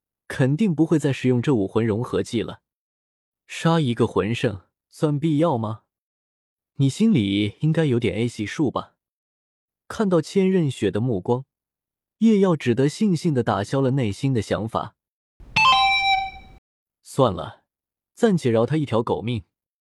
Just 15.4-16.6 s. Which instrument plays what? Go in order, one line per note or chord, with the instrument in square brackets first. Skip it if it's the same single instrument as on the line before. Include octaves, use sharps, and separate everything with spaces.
[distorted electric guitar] A5
C6
G5